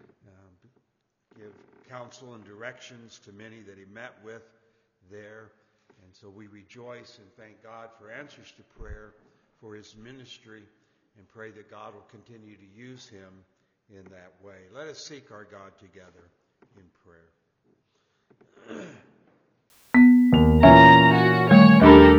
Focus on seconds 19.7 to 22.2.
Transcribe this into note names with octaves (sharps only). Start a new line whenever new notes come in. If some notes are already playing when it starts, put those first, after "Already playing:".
B3 B6
D#2 F7
A#2 E3 C#4 E5 A#5
F#4
D#3 G3 A3 C#5
D#2 D4 G4 A4 A#4 B5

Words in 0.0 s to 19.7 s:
uh, give counsel and directions to many that he met with there. And so we rejoice and thank God for answers to prayer for his ministry and pray that God will continue to use him in that way. Let us seek our God together in prayer.